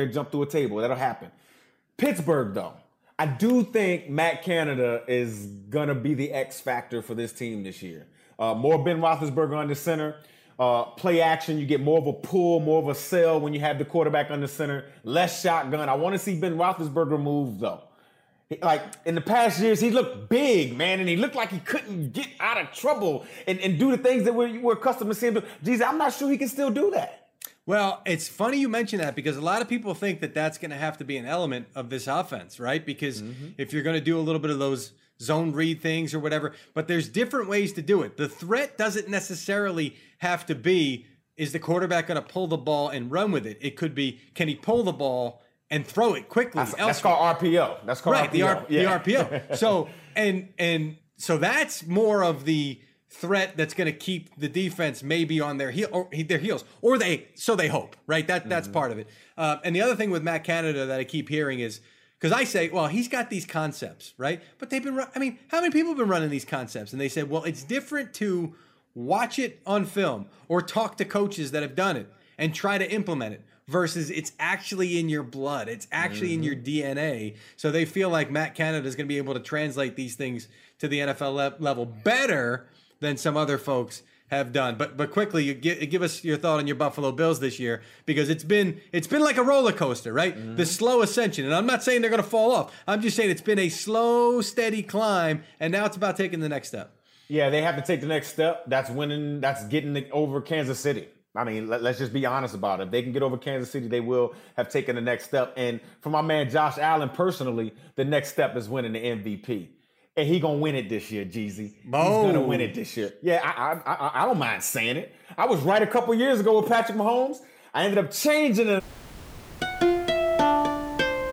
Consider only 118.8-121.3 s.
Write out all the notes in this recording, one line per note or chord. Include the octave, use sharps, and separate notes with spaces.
F#5
F4
E5
D4
D5
C5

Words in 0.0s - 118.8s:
and jump through a table. That'll happen. Pittsburgh, though, I do think Matt Canada is gonna be the X factor for this team this year. Uh, more Ben Roethlisberger the center. Uh, play action, you get more of a pull, more of a sell when you have the quarterback under center. Less shotgun. I want to see Ben Roethlisberger move though. Like in the past years, he looked big, man, and he looked like he couldn't get out of trouble and, and do the things that we're, we're accustomed to seeing. Geez, I'm not sure he can still do that. Well, it's funny you mention that because a lot of people think that that's going to have to be an element of this offense, right? Because mm-hmm. if you're going to do a little bit of those zone read things or whatever, but there's different ways to do it. The threat doesn't necessarily have to be is the quarterback going to pull the ball and run with it? It could be can he pull the ball and throw it quickly? That's, that's called RPO. That's called right, RPO. The, R- yeah. the RPO. so and and so that's more of the threat that's going to keep the defense maybe on their heel or their heels or they so they hope right that that's mm-hmm. part of it uh, and the other thing with Matt Canada that I keep hearing is because I say, well, he's got these concepts, right? But they've been, I mean, how many people have been running these concepts? And they said, well, it's different to watch it on film or talk to coaches that have done it and try to implement it versus it's actually in your blood. It's actually mm-hmm. in your mm-hmm. DNA. So they feel like Matt Canada is going to be able to translate these things to the NFL le- level better than some other folks have done. But but quickly, you give, give us your thought on your Buffalo Bills this year because it's been it's been like a roller coaster, right? Mm-hmm. The slow ascension, and I'm not saying they're going to fall off. I'm just saying it's been a slow, steady climb, and now it's about taking the next step. Yeah, they have to take the next step. That's winning. That's getting over Kansas City. I mean, let, us just be honest about it. If they can get over Kansas City, they will have taken the next step. And for my man Josh Allen personally, the next step is winning the MVP and he gonna win it this year, Jeezy. He's gonna win it this year. Yeah, I, I, I, I don't mind saying it. I was right a couple years ago with Patrick Mahomes. I ended up changing it